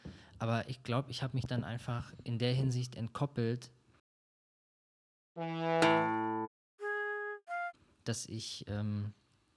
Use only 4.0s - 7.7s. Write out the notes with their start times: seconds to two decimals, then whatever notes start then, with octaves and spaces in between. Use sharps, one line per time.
5.38 E3
5.82 A2
6.80 G#4
7.48 F5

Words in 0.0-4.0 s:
aber ich glaube, ich habe mich dann einfach in der Hinsicht entkoppelt,